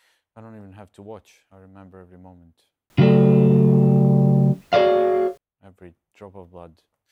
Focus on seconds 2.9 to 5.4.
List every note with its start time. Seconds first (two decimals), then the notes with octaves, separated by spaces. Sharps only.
2.98 C#3 F#3 G3 A3
4.73 F#4 G#4 C#5 D5 F5